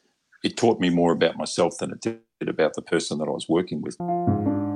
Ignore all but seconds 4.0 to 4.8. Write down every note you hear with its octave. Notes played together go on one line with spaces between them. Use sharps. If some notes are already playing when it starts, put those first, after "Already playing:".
Already playing: F3
F4
G#2
D4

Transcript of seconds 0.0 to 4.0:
it taught me more about myself than it did about the person that I was working with.